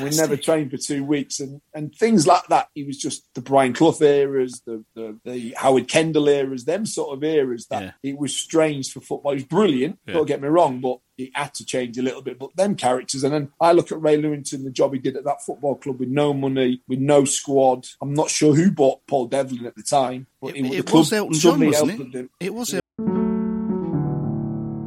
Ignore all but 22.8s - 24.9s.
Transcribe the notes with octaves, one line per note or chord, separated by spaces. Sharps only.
A3
F#3
A3
F#3
E3
D3
B2
A2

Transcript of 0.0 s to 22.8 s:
And we never trained for two weeks, and and things like that. He was just the Brian Clough eras, the the, the Howard Kendall eras, them sort of eras. That it was strange for football. He was brilliant. Yeah. Don't get me wrong, but he had to change a little bit. But them characters, and then I look at Ray Lewington, the job he did at that football club with no money, with no squad. I'm not sure who bought Paul Devlin at the time, but It, it was Elton John, wasn't it? It was Yeah.